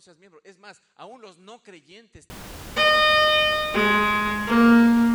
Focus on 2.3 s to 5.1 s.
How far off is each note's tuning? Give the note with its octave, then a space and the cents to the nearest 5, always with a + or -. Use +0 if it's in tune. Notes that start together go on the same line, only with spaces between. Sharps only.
D#5 -30
G#3 +15
A#3 +5